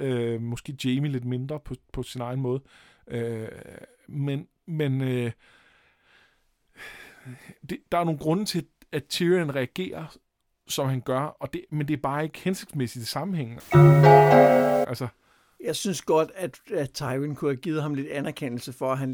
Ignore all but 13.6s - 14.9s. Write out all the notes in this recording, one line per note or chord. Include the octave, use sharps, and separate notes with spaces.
D3 F4 F5 C#7
G#4 C5 E5 F5 G#5
B3 G#4 C5 D5 F5 G5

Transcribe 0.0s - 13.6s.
Ja. Øh, måske Jamie lidt mindre på, på sin egen måde. Øh, men men øh, det, der er nogle grunde til, at Tyrion reagerer, som han gør, og det, men det er bare ikke hensigtsmæssigt i sammenhængen.